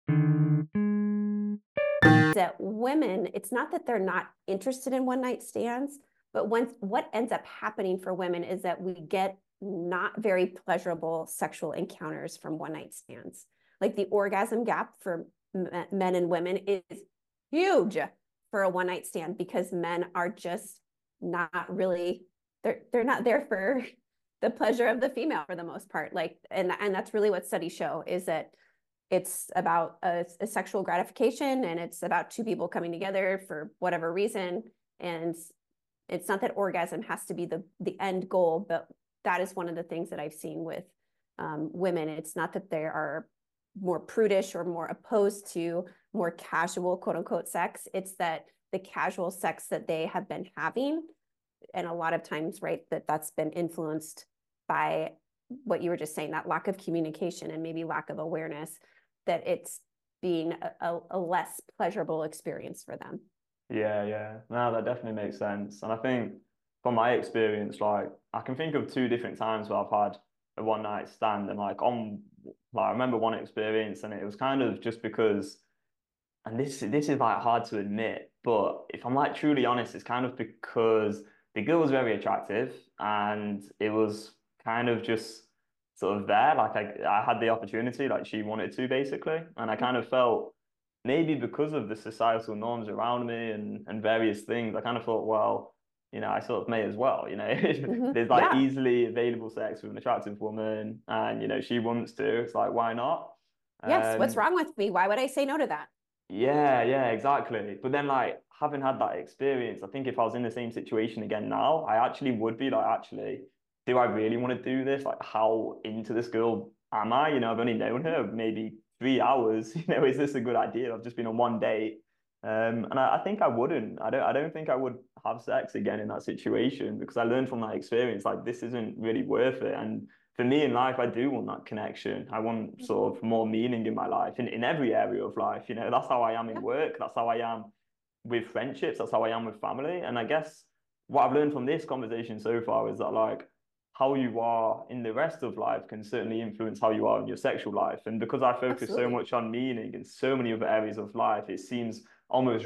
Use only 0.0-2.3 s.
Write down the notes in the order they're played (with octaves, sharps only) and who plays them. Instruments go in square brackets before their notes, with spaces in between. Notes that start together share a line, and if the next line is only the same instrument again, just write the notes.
[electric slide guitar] D3 D#3
G#3
C#5 D5
[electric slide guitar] A#2 F3 [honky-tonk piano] D#3 A6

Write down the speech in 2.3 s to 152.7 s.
that women, it's not that they're not interested in one night stands, but when, what ends up happening for women is that we get not very pleasurable sexual encounters from one night stands. Like the orgasm gap for men and women is huge for a one night stand because men are just not really they're they're not there for the pleasure of the female for the most part like and and that's really what studies show is that it's about a, a sexual gratification and it's about two people coming together for whatever reason and it's not that orgasm has to be the the end goal but that is one of the things that i've seen with um, women. It's not that they are more prudish or more opposed to more casual quote unquote sex. It's that the casual sex that they have been having and a lot of times right that that's been influenced by what you were just saying that lack of communication and maybe lack of awareness that it's being a, a less pleasurable experience for them. Yeah yeah. No that definitely makes sense. And i think from my experience like i can think of two different times where i've had a one night stand and like on like I remember one experience and it was kind of just because and this this is like hard to admit, but if I'm like truly honest, it's kind of because the girl was very attractive and it was kind of just sort of there. Like I, I had the opportunity, like she wanted to basically. And I kind of felt maybe because of the societal norms around me and, and various things, I kind of thought, well, you know, I sort of may as well, you know, mm-hmm. there's like yeah. easily available sex with an attractive woman and, you know, she wants to, it's like, why not? Yes. Um, what's wrong with me? Why would I say no to that? Yeah, yeah, exactly. But then like having had that experience, I think if I was in the same situation again now, I actually would be like, actually, do I really want to do this? Like, how into this girl am I? You know, I've only known her maybe three hours. You know, is this a good idea? I've just been on one date. Um, and I, I, think I wouldn't. I don't. I don't think I would have sex again in that situation because I learned from that experience. Like this isn't really worth it. And for me in life, I do want that connection. I want sort of more meaning in my life, in, in every area of life. You know, that's how I am in work. That's how I am with friendships. That's how I am with family. And I guess what I've learned from this conversation so far is that like how you are in the rest of life can certainly influence how you are in your sexual life. And because I focus Absolutely. so much on meaning in so many other areas of life, it seems almost